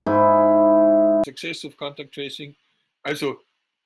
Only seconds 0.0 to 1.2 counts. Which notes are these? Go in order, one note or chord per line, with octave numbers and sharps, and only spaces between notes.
G#2 E4 B5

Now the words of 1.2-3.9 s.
Success of Contact Tracing. Also